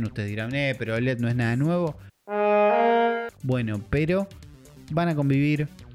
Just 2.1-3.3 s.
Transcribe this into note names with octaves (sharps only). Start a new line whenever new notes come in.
G#3
A#3